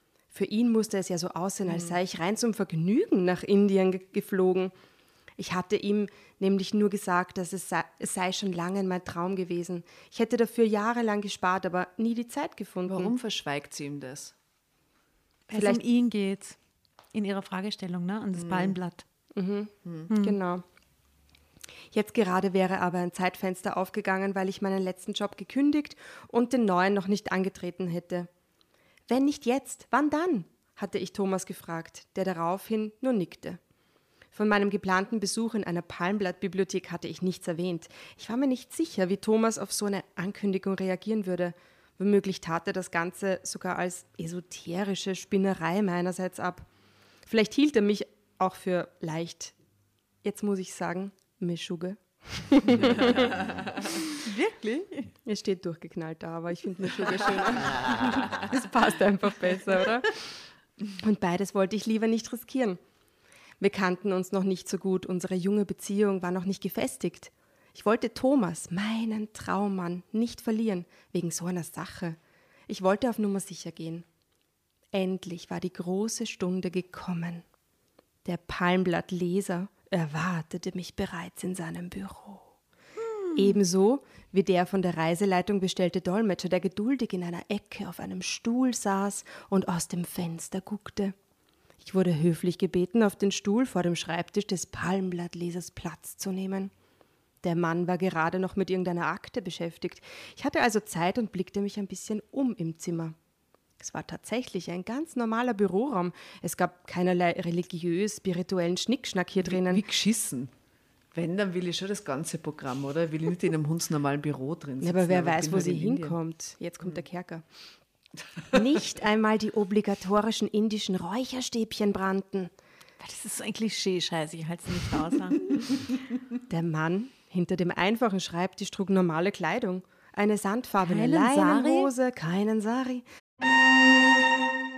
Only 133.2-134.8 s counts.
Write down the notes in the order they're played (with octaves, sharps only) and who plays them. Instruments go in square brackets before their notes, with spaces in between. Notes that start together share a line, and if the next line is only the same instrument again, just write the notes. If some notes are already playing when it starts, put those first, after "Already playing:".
[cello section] C4 [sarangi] A#5